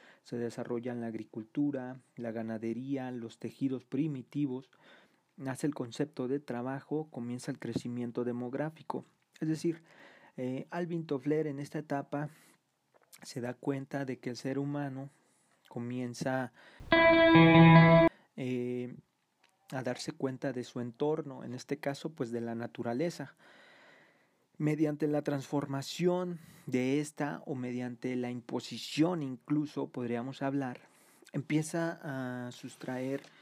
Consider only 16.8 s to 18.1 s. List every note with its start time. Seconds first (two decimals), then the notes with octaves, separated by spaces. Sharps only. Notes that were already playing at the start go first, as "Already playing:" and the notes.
16.92 E4
17.13 E4
17.35 E3
17.55 E3
17.75 E4